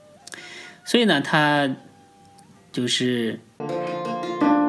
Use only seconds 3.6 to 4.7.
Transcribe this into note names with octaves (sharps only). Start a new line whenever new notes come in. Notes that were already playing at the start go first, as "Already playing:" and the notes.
Already playing: D3 A#3 F4
F3
F4
A#3
F4
A#3 D4